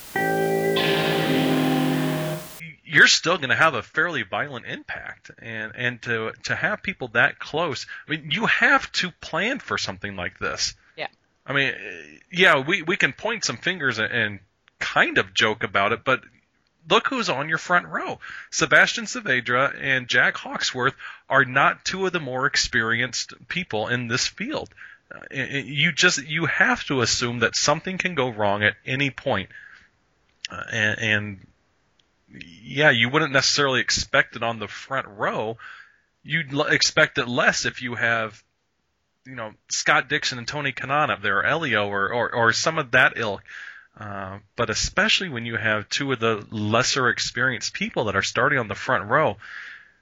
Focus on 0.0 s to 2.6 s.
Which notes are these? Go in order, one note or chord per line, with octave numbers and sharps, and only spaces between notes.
A1 G4
D#3 F3
C4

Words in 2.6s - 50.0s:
you're still going to have a fairly violent impact. And, and to, to have people that close, I mean, you have to plan for something like this. Yeah. I mean, yeah, we, we can point some fingers and kind of joke about it, but look who's on your front row. Sebastian Saavedra and Jack Hawksworth are not two of the more experienced people in this field. Uh, you just you have to assume that something can go wrong at any point. Uh, and, and yeah, you wouldn't necessarily expect it on the front row. You'd l- expect it less if you have, you know, Scott Dixon and Tony Kanaan up there, or Elio, or, or, or some of that ilk. Uh, but especially when you have two of the lesser experienced people that are starting on the front row,